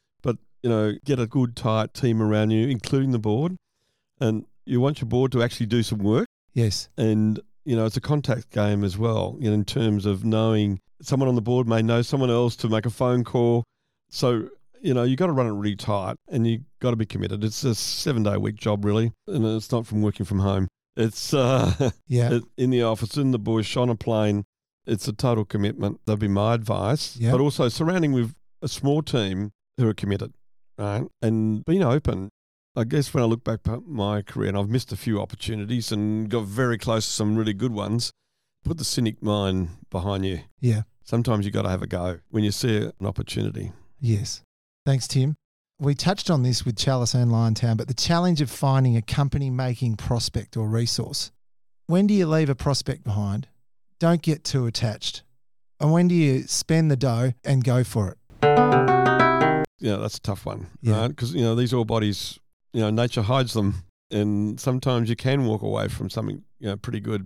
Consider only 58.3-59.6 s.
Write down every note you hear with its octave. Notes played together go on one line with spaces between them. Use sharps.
D3
B3
C3
F#4
D#4
E4
D#3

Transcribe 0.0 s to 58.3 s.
but you know, get a good tight team around you, including the board. And you want your board to actually do some work. Yes. And you know, it's a contact game as well. You know, in terms of knowing someone on the board may know someone else to make a phone call. So you know, you got to run it really tight, and you've got to be committed. It's a seven day week job, really, and it's not from working from home. It's uh, Yeah. in the office, in the bush, on a plane. It's a total commitment. That'd be my advice. Yeah. But also surrounding with a small team who are committed, right? And being open. I guess when I look back at my career, and I've missed a few opportunities and got very close to some really good ones, put the cynic mind behind you. Yeah. Sometimes you've got to have a go when you see an opportunity. Yes. Thanks, Tim. We touched on this with Chalice and Liontown, but the challenge of finding a company making prospect or resource. When do you leave a prospect behind? Don't get too attached. And when do you spend the dough and go for it?